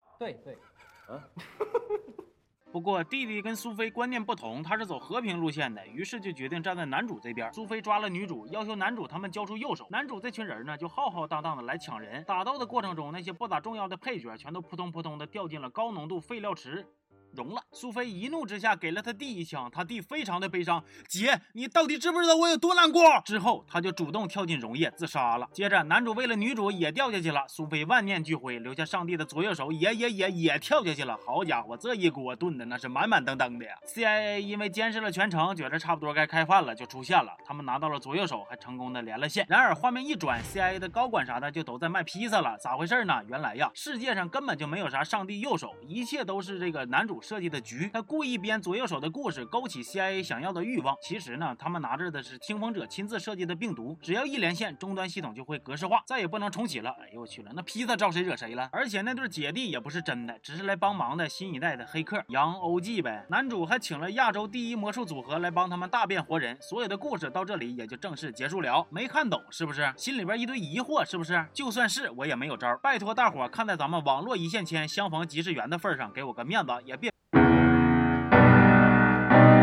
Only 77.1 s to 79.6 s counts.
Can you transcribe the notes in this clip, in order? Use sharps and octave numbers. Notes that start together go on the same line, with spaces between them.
E2 C#3 E3
B1 B2 G3 B3
B2 G3 C4 D#4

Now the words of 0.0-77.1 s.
对对。不过弟弟跟苏菲观念不同，他是走和平路线的，于是就决定站在男主这边。苏菲抓了女主，要求男主他们交出右手。男主这群人呢，就浩浩荡荡的来抢人。打斗的过程中，那些不咋重要的配角全都扑通扑通的掉进了高浓度废料池。融了，苏菲一怒之下给了他弟一枪，他弟非常的悲伤。姐，你到底知不知道我有多难过？之后他就主动跳进溶液自杀了。接着男主为了女主也掉下去了，苏菲万念俱灰，留下上帝的左右手也也也也跳下去了。好家伙，这一锅炖的那是满满登登的呀！CIA 因为监视了全程，觉得差不多该开饭了，就出现了。他们拿到了左右手，还成功的连了线。然而画面一转，CIA 的高管啥的就都在卖披萨了，咋回事呢？原来呀，世界上根本就没有啥上帝右手，一切都是这个男主。设计的局，他故意编左右手的故事，勾起 CIA 想要的欲望。其实呢，他们拿着的是听风者亲自设计的病毒，只要一连线，终端系统就会格式化，再也不能重启了。哎呦我去了，那披萨招谁惹谁了？而且那对姐弟也不是真的，只是来帮忙的新一代的黑客杨欧记呗。男主还请了亚洲第一魔术组合来帮他们大变活人。所有的故事到这里也就正式结束了。没看懂是不是？心里边一堆疑惑是不是？就算是我也没有招，拜托大伙看在咱们网络一线牵，相逢即是缘的份上，给我个面子，也别。